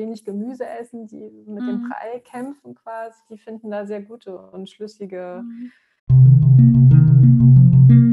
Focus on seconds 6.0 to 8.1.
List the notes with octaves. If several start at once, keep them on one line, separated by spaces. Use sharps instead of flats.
C3
D#3
C3
A#3
C3
D#3
C3
A#3
C3
F3
C3
A#3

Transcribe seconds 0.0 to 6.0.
wenig Gemüse essen, die mit mhm. dem Brei kämpfen quasi, die finden da sehr gute und schlüssige mhm.